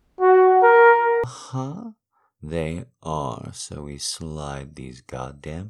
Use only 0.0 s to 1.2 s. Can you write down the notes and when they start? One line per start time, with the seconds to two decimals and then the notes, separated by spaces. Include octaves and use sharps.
0.21 F#4
0.63 A#4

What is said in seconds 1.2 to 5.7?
huh. They are, so we slide these goddamn